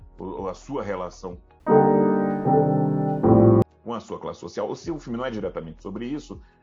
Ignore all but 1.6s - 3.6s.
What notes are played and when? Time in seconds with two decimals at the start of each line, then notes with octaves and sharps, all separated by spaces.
1.66 D3 G3 A#3 D#4
2.45 C3 D#3 G3 D4 A4
3.23 A#1 A2 G3 C4 F4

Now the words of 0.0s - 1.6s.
ou, ou a sua relação